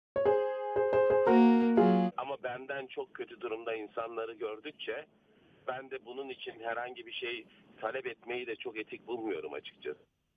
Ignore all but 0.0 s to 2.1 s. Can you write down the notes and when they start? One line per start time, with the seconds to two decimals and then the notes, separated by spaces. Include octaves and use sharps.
0.16 C#5
0.25 G#4 C5
0.76 G#4 C5
0.93 G#4 C5
1.10 G#4 C5
1.27 A#3 F#4 A#4
1.77 F#3 F4 G#4